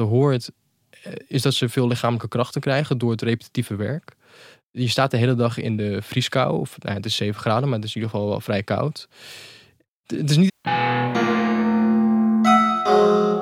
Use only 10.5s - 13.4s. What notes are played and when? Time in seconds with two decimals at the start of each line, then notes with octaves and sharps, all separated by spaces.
10.66 B2 G#5
11.15 A3 A#3 F4
12.45 E5 F#5 D#6
12.86 F3 F#3 G#3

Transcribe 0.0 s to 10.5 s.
hoort, eh, is dat ze veel lichamelijke krachten krijgen door het repetitieve werk. Je staat de hele dag in de vrieskou. Of, nou, het is 7 graden, maar het is in ieder geval wel vrij koud. Het is niet